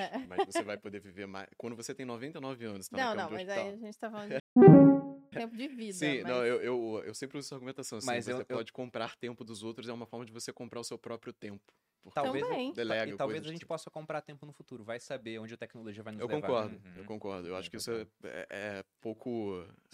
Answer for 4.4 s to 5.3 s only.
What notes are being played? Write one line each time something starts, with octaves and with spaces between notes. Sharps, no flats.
B3
G4
D#3
C#4